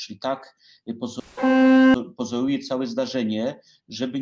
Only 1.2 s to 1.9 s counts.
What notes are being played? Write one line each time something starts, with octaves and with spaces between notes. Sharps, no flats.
C4